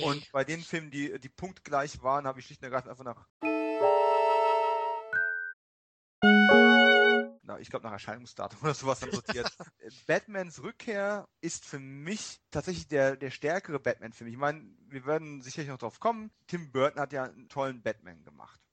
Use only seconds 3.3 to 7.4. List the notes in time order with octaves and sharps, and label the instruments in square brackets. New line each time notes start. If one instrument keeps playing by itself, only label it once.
[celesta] D#4 D#7 [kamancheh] A4 E5
[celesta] G#4 D5 G5 [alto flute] A#5
[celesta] F#6 G6
[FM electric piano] G#3 [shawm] F#5
[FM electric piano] A#3 G#4 C#5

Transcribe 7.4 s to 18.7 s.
na, ich glaube, nach Erscheinungsdatum oder sowas dann sortiert. Batmans Rückkehr ist für mich tatsächlich der, der stärkere Batman-Film. Ich meine, wir werden sicherlich noch drauf kommen. Tim Burton hat ja einen tollen Batman gemacht.